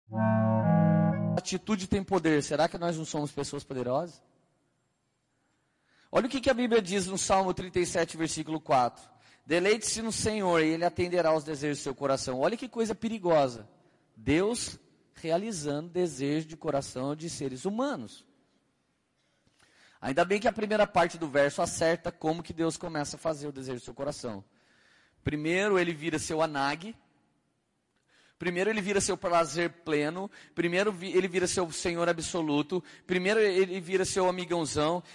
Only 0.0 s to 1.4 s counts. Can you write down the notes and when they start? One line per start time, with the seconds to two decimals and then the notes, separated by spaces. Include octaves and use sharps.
0.10 A2 F#3 A3
0.61 G#2 E3 G#3
1.12 A2 E3 G#3 C#5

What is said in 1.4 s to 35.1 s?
atitude tem poder. Será que nós não somos pessoas poderosas? Olha o que, que a Bíblia diz no Salmo 37, versículo 4. Deleite-se no Senhor e Ele atenderá aos desejos do seu coração. Olha que coisa perigosa. Deus realizando desejos de coração de seres humanos. Ainda bem que a primeira parte do verso acerta como que Deus começa a fazer o desejo do seu coração. Primeiro ele vira seu anag, Primeiro ele vira seu prazer pleno, primeiro ele vira seu senhor absoluto, primeiro ele vira seu amigãozão,